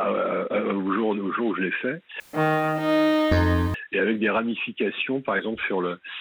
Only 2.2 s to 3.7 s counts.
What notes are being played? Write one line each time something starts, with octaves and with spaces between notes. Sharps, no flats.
D#3
D#4
F2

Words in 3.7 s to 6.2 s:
et avec des ramifications, par exemple sur le,